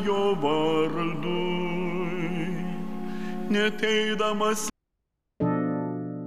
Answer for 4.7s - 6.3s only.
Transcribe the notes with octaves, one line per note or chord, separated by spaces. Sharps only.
B2 F3 D4 A4 D#5